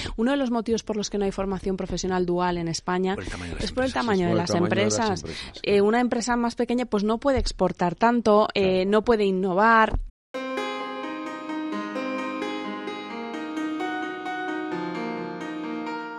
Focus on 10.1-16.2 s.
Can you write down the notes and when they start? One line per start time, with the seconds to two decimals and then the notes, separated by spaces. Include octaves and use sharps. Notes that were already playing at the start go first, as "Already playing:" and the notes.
10.34 C4
10.57 G#4
10.80 C4
11.03 D#4
11.26 D#4
11.49 D#4
11.72 G#3
11.95 C4
12.18 D#4
12.42 G#4
12.65 G#3
12.87 G#4
13.10 A#3
13.33 D#4
13.57 D#4
13.80 F#4
14.02 D#4
14.26 F#4
14.48 D#4
14.72 F3
14.95 A#3
15.17 F3
15.41 D#4
15.63 A#3
15.86 A#4